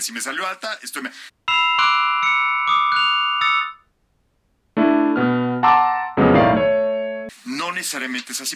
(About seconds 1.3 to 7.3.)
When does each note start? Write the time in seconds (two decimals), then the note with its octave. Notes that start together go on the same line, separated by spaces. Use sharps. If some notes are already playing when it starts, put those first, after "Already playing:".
1.48 B5 E6 C7 E7 F7
1.78 C6 D6 E6 F#6 D7
2.23 E6 C#7
2.67 D6 D#6
2.92 F#6 F7
3.41 D#6 E6 A6 C#7
4.77 A3 D4 E4
5.16 B2 B3 F6
5.63 F#5 A5 A#5 C6 D6 E6
6.17 F2 C#3 F#3 G#3 B3
6.34 B1 A2 D#3 D5 F5 C7
6.52 A3 C#5